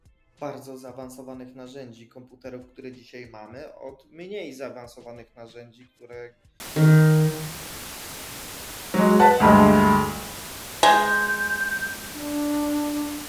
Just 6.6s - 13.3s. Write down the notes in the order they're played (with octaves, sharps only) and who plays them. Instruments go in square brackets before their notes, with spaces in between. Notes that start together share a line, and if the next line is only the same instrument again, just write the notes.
[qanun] D#3
[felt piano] F#3 G#3
B4 F#5 A5
D2 G2 G#3
[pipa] G#3 [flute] G6
[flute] D4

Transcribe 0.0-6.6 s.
bardzo zaawansowanych narzędzi komputerów, które dzisiaj mamy, od mniej zaawansowanych narzędzi, które